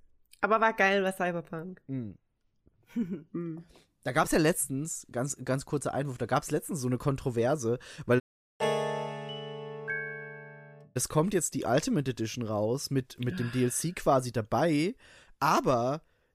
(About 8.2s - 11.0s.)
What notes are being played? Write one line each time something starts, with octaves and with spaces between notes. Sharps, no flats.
D3 A3 G#4 A#4 D#5 A5
F#7
G6 G#6 C#7